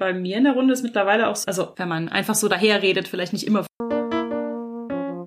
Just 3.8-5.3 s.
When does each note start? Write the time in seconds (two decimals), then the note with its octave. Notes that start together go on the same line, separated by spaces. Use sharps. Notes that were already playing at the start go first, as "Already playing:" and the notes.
Already playing: A#3
3.91 D4
4.11 E4
4.31 D4
4.90 F3 C#4
5.05 F3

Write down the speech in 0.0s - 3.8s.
Bei mir in der Runde ist mittlerweile auch, also wenn man einfach so daherredet, vielleicht nicht immer